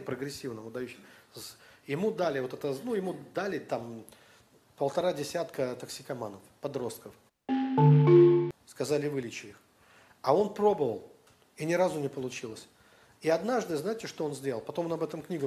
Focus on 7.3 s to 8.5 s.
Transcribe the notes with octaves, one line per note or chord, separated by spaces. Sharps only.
C4
D3
F4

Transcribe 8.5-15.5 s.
сказали вылечи их. А он пробовал, и ни разу не получилось. И однажды, знаете, что он сделал? Потом он об этом книгу